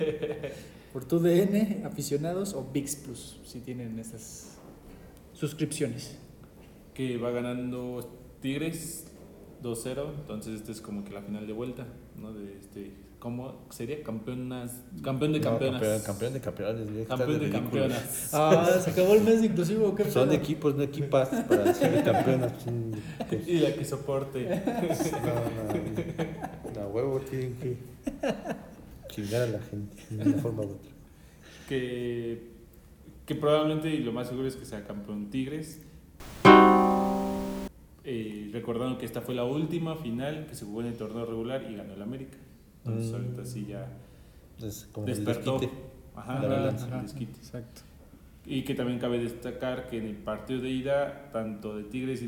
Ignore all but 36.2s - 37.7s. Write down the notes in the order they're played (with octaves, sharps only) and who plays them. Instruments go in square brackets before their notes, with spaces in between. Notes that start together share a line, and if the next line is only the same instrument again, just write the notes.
[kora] G3 C4 D#4 F#4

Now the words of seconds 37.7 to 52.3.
Eh, recordando que esta fue la última final que se jugó en el torneo regular y ganó el América. Entonces Mm. ahorita sí ya Es como despertó. el desquite. Ajá, La el. Exacto. Y que también cabe destacar que en el partido de ida, tanto de Tigres y